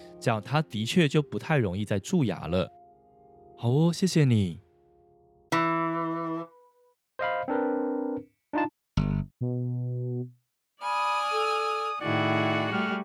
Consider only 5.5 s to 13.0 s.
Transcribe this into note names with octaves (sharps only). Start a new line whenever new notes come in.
E3
C5 D#5 F5 B5
C4 D4 A#4 B4
D4 D#4 F4 A5
G1
B2
D5 G#5 B5 D#6 F6
A4
A2 D#3 E4 F#4 G#4 D5 F#5
G3 A3 F6